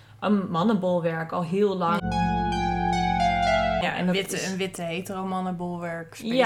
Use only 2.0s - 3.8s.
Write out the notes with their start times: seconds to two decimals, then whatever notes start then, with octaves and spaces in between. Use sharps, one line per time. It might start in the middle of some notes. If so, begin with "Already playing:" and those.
Already playing: A#1 G#2 F3 A3 F#5
2.12 G#5
2.52 G5
2.93 F#5
3.20 F5
3.43 F5
3.47 E5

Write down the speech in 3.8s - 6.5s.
Ja, en dat witte, is- een witte heteromannenbolwerk Ja.